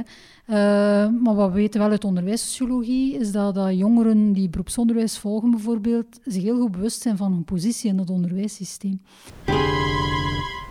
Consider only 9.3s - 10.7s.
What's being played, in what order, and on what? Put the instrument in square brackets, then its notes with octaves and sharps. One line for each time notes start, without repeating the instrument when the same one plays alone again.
[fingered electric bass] F1 D3 [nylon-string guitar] G4 G#4 [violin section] B5 C6 G#6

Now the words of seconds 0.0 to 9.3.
Uh, maar wat we weten wel uit onderwijssociologie, is dat, dat jongeren die beroepsonderwijs volgen bijvoorbeeld, zich heel goed bewust zijn van hun positie in het onderwijssysteem.